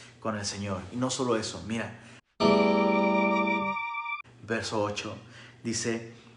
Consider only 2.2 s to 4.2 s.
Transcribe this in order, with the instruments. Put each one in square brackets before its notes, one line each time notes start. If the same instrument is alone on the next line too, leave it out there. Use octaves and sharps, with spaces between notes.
[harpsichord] E2 A3 [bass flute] G3 [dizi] A#5 [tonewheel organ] D6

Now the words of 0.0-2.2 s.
con el Señor. Y no solo eso, mira,